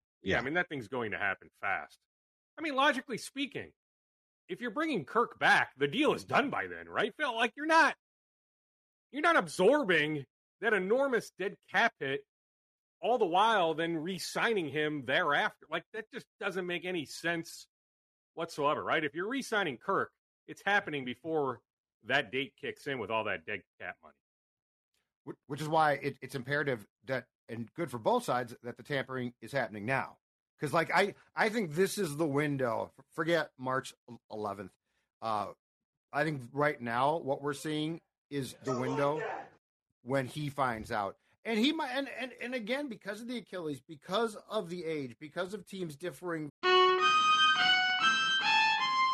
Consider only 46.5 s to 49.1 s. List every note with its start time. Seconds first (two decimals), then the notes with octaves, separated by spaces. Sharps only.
46.64 F#4
47.00 D#6 G6
47.57 F#5
48.01 E6 G6
48.41 G#5 A5
48.80 C6